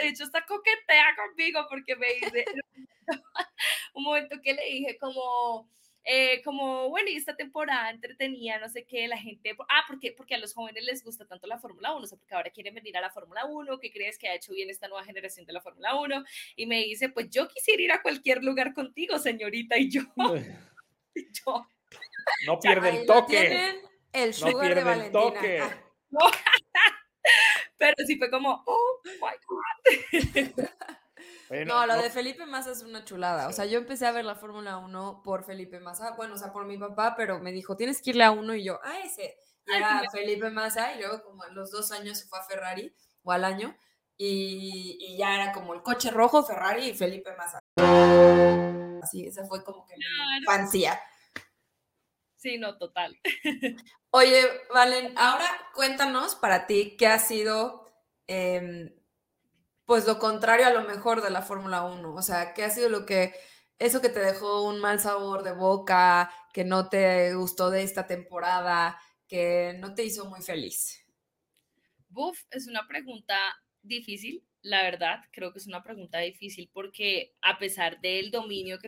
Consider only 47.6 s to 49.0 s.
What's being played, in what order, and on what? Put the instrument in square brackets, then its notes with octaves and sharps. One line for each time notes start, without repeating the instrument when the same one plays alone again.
[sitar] F2 [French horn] F3